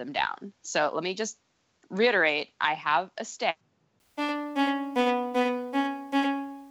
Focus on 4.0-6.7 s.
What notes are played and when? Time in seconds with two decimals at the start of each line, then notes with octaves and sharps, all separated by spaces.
4.18 D4
4.56 C#4
4.96 B3
5.35 B3
5.73 C#4
6.13 C#4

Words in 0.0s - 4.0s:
them down. So let me just reiterate I have a stay.